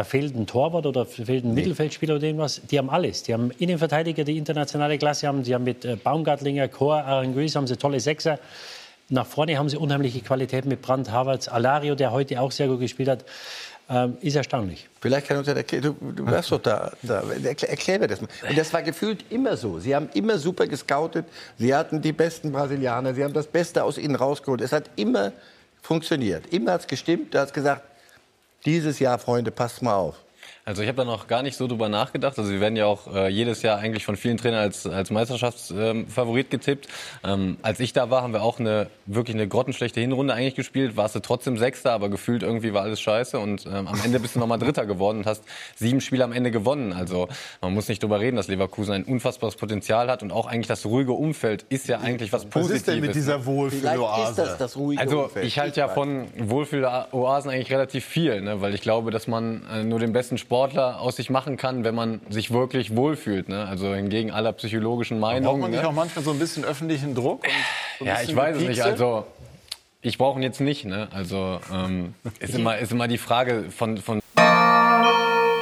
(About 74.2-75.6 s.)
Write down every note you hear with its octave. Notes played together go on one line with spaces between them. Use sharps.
F3 A#3 D#5 C#6 A6 D7
A#4 C#6 D#7 G7